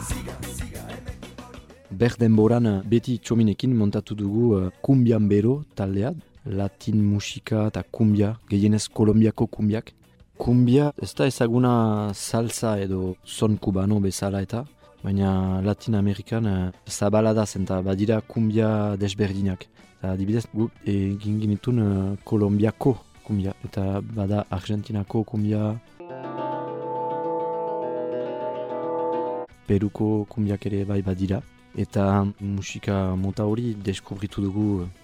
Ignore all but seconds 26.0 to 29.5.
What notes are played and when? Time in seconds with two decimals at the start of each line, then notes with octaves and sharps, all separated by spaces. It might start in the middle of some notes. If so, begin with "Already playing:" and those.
Already playing: F3
26.09 C3
26.23 A#3 D4 E4
26.37 C3 C#4 D#4
26.52 E3 D4
26.67 A3
26.82 E3
26.95 A3
27.10 E3 D4
27.24 E3
27.40 E3
27.53 A3
27.67 G#3
27.82 B2
27.96 B3
28.12 B2
28.20 C#4
28.26 B2 D4
28.40 G#3 C#4
28.54 G#3 D4
28.69 B3 D4 E4
28.83 E3
28.99 B3
29.12 B3 D#4 F4
29.26 G3